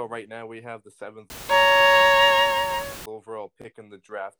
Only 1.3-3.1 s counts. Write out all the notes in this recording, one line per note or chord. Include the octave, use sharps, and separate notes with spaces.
C#5 A#5